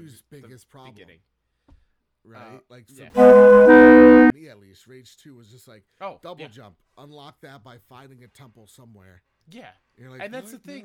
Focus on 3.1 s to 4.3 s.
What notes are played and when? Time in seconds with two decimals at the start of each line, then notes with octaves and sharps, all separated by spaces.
3.16 G#3 B3 B4
3.33 G#3
3.50 G#3
3.66 B3 D#4